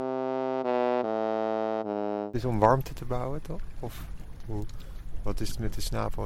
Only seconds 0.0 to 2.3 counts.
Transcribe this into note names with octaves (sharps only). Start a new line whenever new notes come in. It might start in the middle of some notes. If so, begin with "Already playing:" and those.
Already playing: C3
B2
A2
G#2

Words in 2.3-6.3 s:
is om warmte te bouwen, toch? Of hoe? Wat is het met de snavel